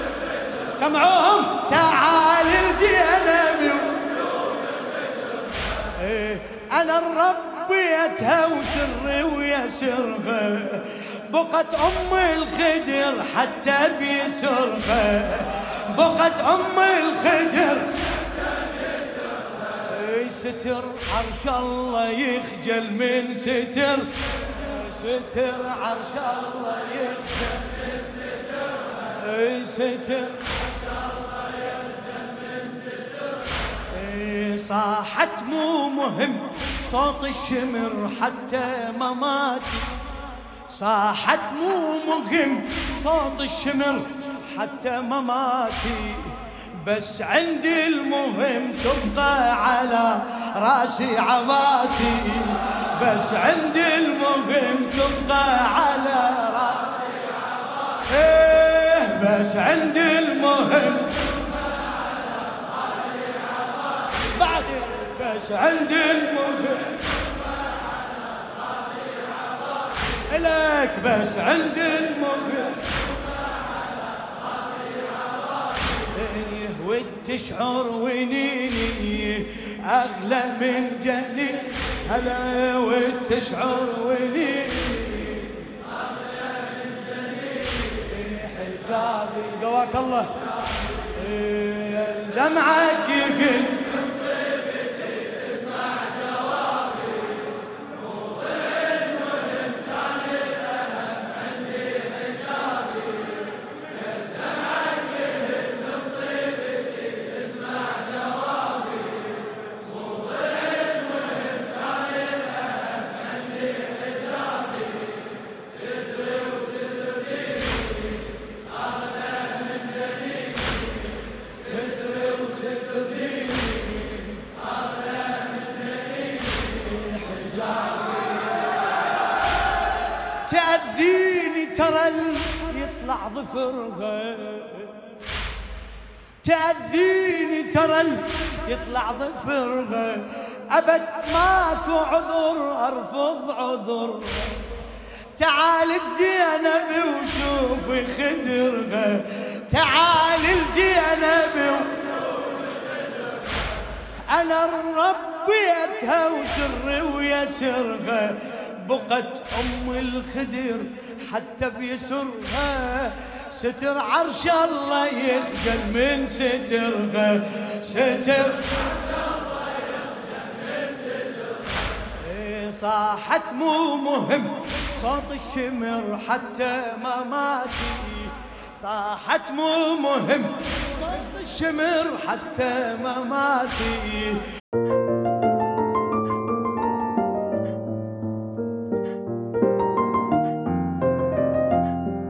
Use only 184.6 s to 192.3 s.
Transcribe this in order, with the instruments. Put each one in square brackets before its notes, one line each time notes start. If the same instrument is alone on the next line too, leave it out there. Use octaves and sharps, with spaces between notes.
[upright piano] A#2 A#4
C5
A#2 D5
F5
A3 F5
A5
A3 A#5
C6
A2 D6
C6
A#3 D6
C6
A5
A#3 A#5
A5
G3 F5
D#5
A2 D5
A2
A2
A#3
G3 A#4
A#2
A#4
G3 C5
A#5
A#3 C6
C6
D#3 F5
F2
C3 C5
C5
D#5
C3 D5
D#5
F2 F5
G3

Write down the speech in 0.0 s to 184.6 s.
سمعوهم؟ تعال الجنب إيه أنا ربيتها وسري ويسرها بقت أم الخدر حتى بيسرها بقت أم الخدر ستر عرش الله يخجل من ستر ستر عرش الله يخجل من ستر ستر صاحت مو مهم. صوت الشمر حتى مماتي صاحت مو مهم. صوت الشمر حتى مماتي بس عندي المهم تبقى على راسي عماتي. بس عندي المهم تبقى على راسي عماتي. إيه بس عندي المهم بس عند المهم لك بس عند إيه وتشعر ونيني أغلى من جني. هلا وتشعر ونيني. حجابي قواك الله. إيه دمعك يقل. يطلع ظفرها تأذيني ترى يطلع ظفرها أبد ماكو عذر أرفض عذر. تعال الزينب وشوفي خدرها. تعال الزينب وشوفي خدرها. أنا ربيتها وسري ويسرها. بقت أم الخدر حتى بيسرها ستر عرش الله يخجل من سترها. ستر إيه صاحت مو مهم صوت الشمر حتى ما ماتي. صاحت مو مهم صوت والشمر حتى مماتي